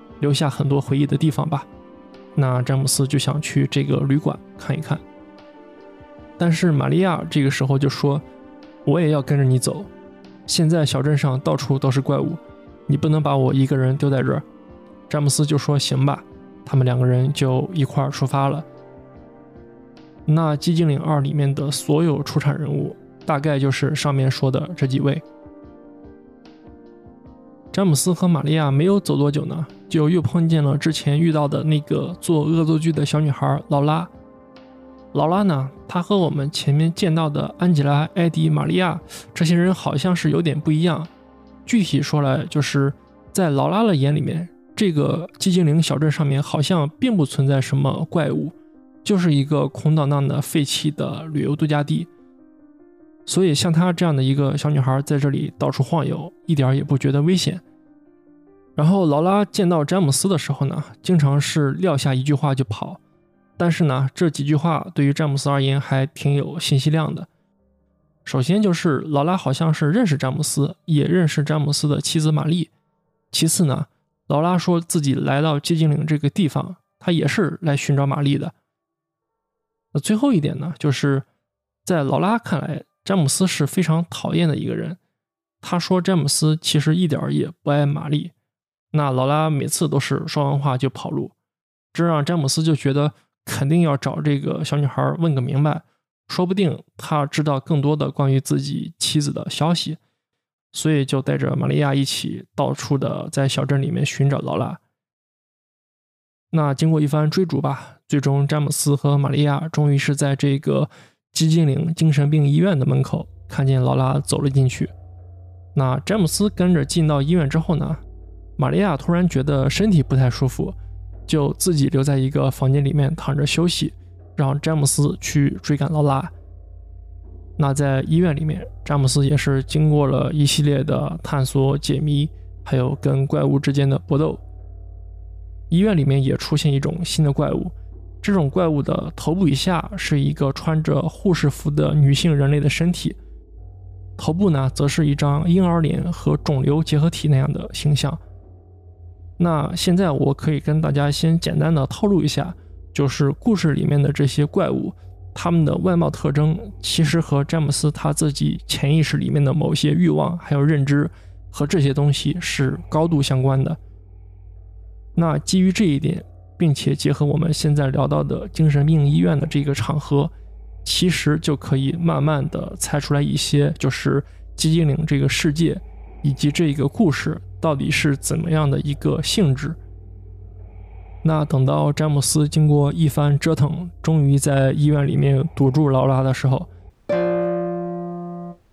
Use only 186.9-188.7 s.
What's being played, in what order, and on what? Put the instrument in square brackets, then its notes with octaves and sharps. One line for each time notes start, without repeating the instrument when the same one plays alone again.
[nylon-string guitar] F3 D5